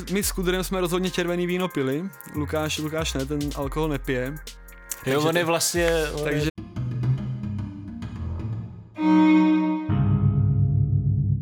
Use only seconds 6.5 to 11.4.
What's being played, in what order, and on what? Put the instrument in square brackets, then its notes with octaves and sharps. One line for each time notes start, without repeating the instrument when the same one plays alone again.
[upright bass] F4
B2
D3
C3
G#3
G1
D4
A#3
A#1
E1
A2
F3
[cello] F#3 D#4
[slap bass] G1 C2 G#2 C#3